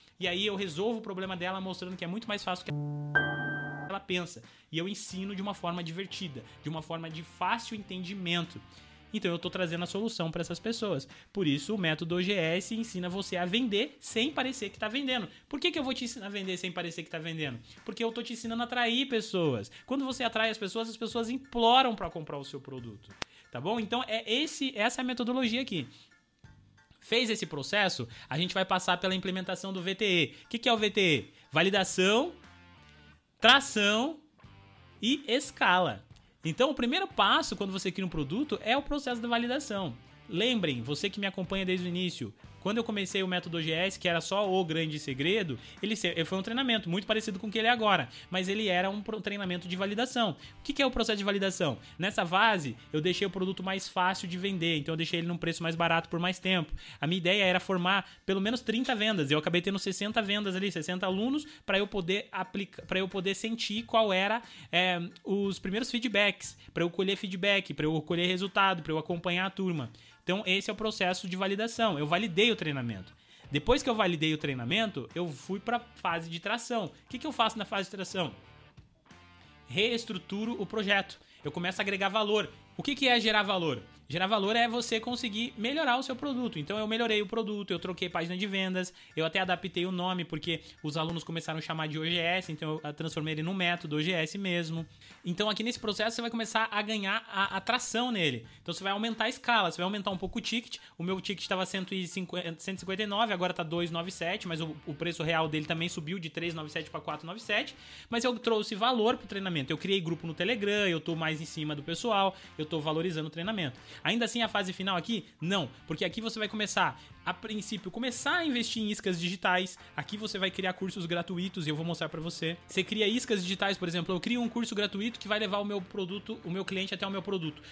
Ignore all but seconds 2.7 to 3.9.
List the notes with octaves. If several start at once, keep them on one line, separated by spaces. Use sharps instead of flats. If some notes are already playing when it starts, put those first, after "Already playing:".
Already playing: D3
G6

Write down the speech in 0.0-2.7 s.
E aí eu resolvo o problema dela mostrando que é muito mais fácil do que